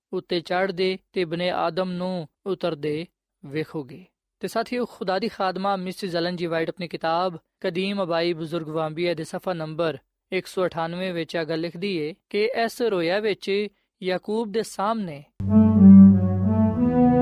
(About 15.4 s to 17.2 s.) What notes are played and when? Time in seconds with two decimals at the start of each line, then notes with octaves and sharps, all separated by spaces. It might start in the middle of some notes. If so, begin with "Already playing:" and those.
Already playing: G2
15.49 A3
15.81 G3
16.14 F#3
16.46 A3
16.79 E2 C#3 B3